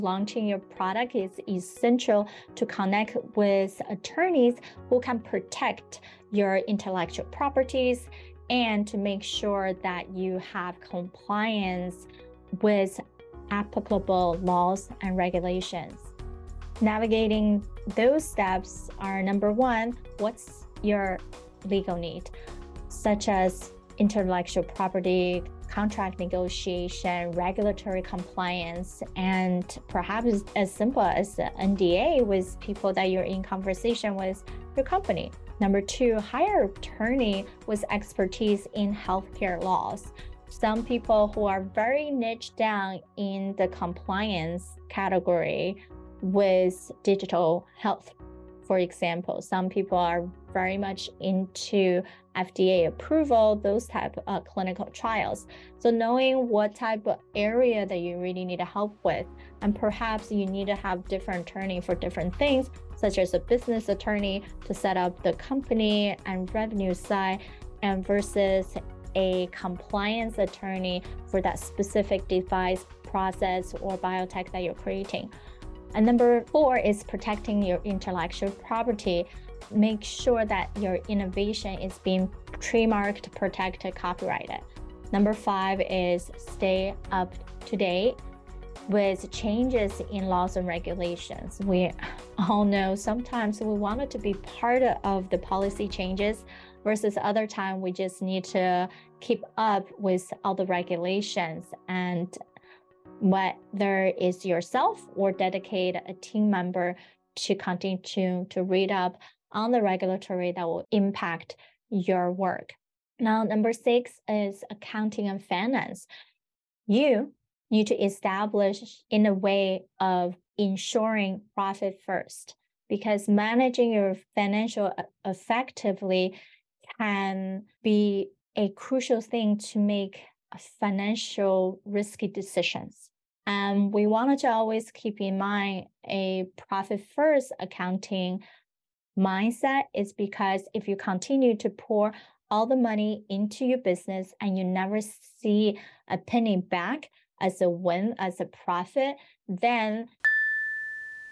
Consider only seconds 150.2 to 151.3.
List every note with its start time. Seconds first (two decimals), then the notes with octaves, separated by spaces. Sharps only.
150.25 A6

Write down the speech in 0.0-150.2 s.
launching your product, it's essential to connect with attorneys who can protect your intellectual properties and to make sure that you have compliance with applicable laws and regulations. Navigating those steps are number one, what's your legal need, such as intellectual property, contract negotiation, regulatory compliance, and perhaps as simple as NDA with people that you're in conversation with your company. Number two, hire attorney with expertise in healthcare laws. Some people who are very niche down in the compliance category with digital health for example, some people are very much into FDA approval, those type of uh, clinical trials. So knowing what type of area that you really need help with, and perhaps you need to have different attorney for different things, such as a business attorney to set up the company and revenue side, and versus a compliance attorney for that specific device process or biotech that you're creating. And number four is protecting your intellectual property. Make sure that your innovation is being trademarked, protected, copyrighted. Number five is stay up to date with changes in laws and regulations. We all know sometimes we wanted to be part of the policy changes versus other time we just need to keep up with all the regulations and whether it's yourself or dedicate a team member to continue to, to read up on the regulatory that will impact your work. Now, number six is accounting and finance. You need to establish in a way of ensuring profit first because managing your financial uh, effectively can be a crucial thing to make financial risky decisions. And we wanted to always keep in mind a profit first accounting mindset is because if you continue to pour all the money into your business and you never see a penny back as a win, as a profit, then